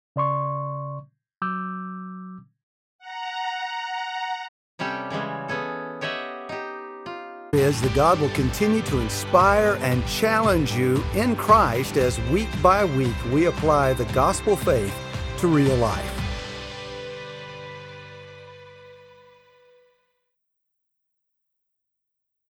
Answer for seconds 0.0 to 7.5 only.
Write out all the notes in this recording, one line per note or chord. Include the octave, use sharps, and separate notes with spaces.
C#3 D5 C6 C#6
F#3 D6 E6 G6
F#5 A#5
C3 G3 C#4 G4 A4
C#3 E3 G3 G#3
B3 C#4 G#4 A4
G4 C#5 D#5 E5 F#5
D#4 G4
F4